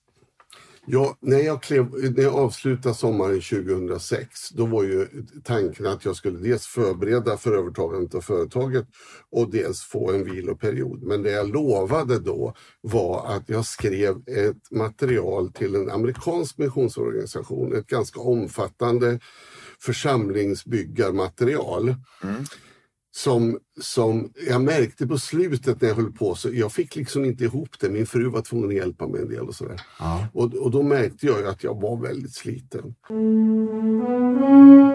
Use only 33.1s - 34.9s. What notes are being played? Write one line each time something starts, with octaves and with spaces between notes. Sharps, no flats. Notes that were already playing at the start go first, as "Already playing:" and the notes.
Already playing: A3
A3
B3
C#4